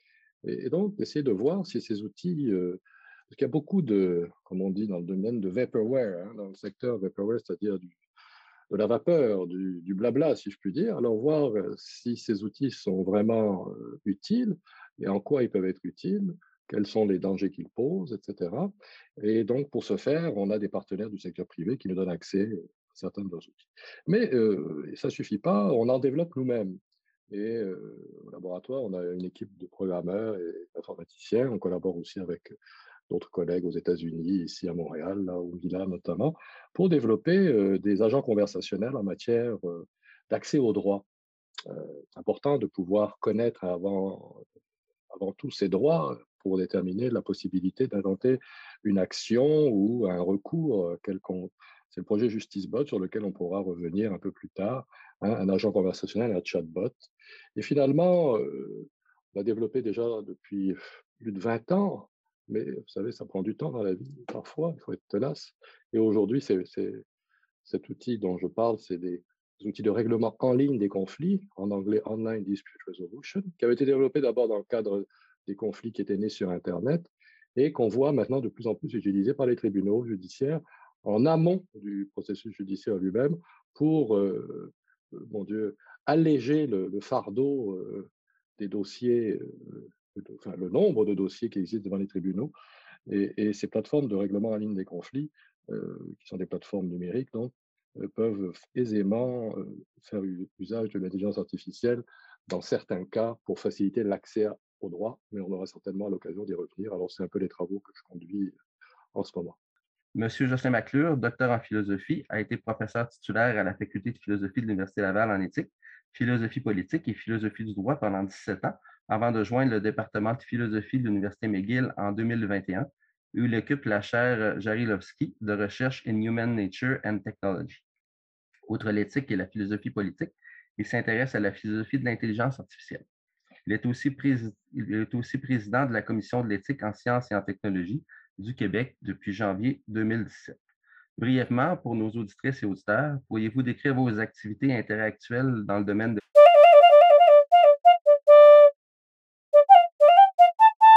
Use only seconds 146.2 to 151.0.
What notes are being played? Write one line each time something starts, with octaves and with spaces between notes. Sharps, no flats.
D5
F5
D5
F5
D5
F5
D5
F5
D5
F5
D5
F5
D5
F5
D5
D5
D5
G5
F5
D5
F5
G5
F5
A5
A5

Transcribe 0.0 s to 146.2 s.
Et, donc, essayer de voir si ces outils, euh, parce qu'il y a beaucoup de, comme on dit dans le domaine de vaporware, hein, dans le secteur vaporware, c'est-à-dire de la vapeur, du, blabla, si je puis dire. Alors, voir si ces outils sont vraiment utiles et en quoi ils peuvent être utiles quels sont les dangers qu'ils posent, etc. Et donc, pour ce faire, on a des partenaires du secteur privé qui nous donnent accès à certains de leurs outils. Mais euh, ça suffit pas, on en développe nous-mêmes. Et euh, au laboratoire, on a une équipe de programmeurs et d'informaticiens. On collabore aussi avec d'autres collègues aux États-Unis, ici à Montréal, là, au Milan notamment, pour développer euh, des agents conversationnels en matière euh, d'accès au droit. Euh, c'est important de pouvoir connaître avant, avant tout ces droits pour déterminer la possibilité d'inventer une action ou un recours euh, quelconque. C'est le projet JusticeBot sur lequel on pourra revenir un peu plus tard, hein, un agent conversationnel, un chatbot. Et finalement, euh, on a développé déjà depuis plus de 20 ans, mais vous savez, ça prend du temps dans la vie, parfois, il faut être tenace. Et aujourd'hui, cet outil dont je parle, c'est des, des outils de règlement en ligne des conflits, en anglais Online Dispute Resolution, qui avait été développé d'abord dans le cadre des conflits qui étaient nés sur Internet et qu'on voit maintenant de plus en plus utilisés par les tribunaux judiciaires en amont du processus judiciaire lui-même pour, euh, euh, mon Dieu, alléger le, fardeau euh, des dossiers, enfin le nombre de dossiers qui existent devant les tribunaux. Et, et ces plateformes de règlement en ligne des conflits, qui sont des plateformes numériques, donc, peuvent aisément faire usage de l'intelligence artificielle dans certains cas pour faciliter l'accès au droit, mais on aura certainement l'occasion d'y revenir. Alors, c'est un peu les travaux que je conduis en ce moment. Monsieur Jocelyn Maclure, docteur en philosophie, a été professeur titulaire à la faculté de philosophie de l'Université Laval en éthique, philosophie politique et philosophie du droit pendant 17 ans, avant de joindre le département de philosophie de l'Université McGill en 2021, où il occupe la chaire Jarilowski de recherche in Human Nature and Technology. Outre l'éthique et la philosophie politique, il s'intéresse à la philosophie de l'intelligence artificielle. Il est, aussi il est aussi président de la Commission de l'éthique en sciences et en technologie du Québec depuis janvier 2017. Brièvement, pour nos auditrices et auditeurs, pourriez-vous décrire vos activités interactuelles dans le domaine de